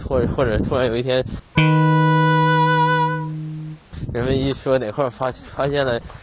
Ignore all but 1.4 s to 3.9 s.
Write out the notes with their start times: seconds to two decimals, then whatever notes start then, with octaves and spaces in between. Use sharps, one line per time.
1.57 D#3 B4